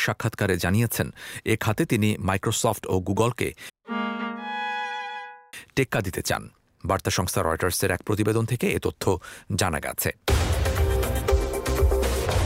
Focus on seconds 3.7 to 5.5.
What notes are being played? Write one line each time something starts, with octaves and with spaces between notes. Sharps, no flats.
G#3 A#3
B4 G#5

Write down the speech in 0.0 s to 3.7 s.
সাক্ষাৎকারে জানিয়েছেন, এ খাতে তিনি মাইক্রোসফট ও গুগলকে